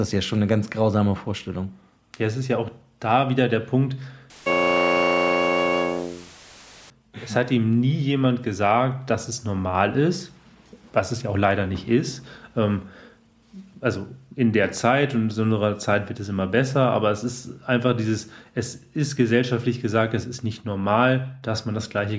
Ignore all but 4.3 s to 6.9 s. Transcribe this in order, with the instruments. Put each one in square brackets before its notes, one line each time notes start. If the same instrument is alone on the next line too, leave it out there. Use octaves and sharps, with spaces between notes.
[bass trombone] F2 [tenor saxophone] C#5